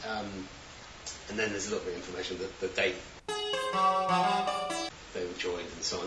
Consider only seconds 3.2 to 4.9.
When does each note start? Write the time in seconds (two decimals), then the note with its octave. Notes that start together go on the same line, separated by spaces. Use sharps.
3.28 G#4
3.53 C5
3.73 F#3
4.09 F3
4.23 G3
4.47 D5
4.70 E4